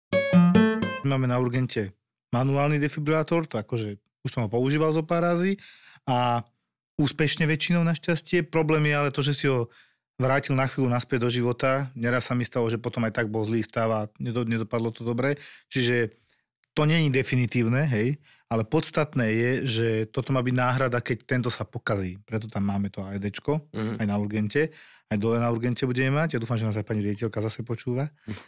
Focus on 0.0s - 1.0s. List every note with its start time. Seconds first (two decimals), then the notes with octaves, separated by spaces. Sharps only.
0.13 C#5
0.33 F3
0.55 A3
0.82 C5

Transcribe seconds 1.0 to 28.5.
máme na urgente manuálny defibrilátor, to akože už som ho používal zo pár razy a úspešne väčšinou našťastie. Problém je ale to, že si ho vrátil na chvíľu naspäť do života. Neraz sa mi stalo, že potom aj tak bol zlý stav a nedopadlo to dobre. Čiže to není definitívne, hej, ale podstatné je, že toto má byť náhrada, keď tento sa pokazí. Preto tam máme to AED, mm-hmm. aj na urgente, aj dole na urgente budeme mať. Ja dúfam, že nás aj pani riaditeľka zase počúva,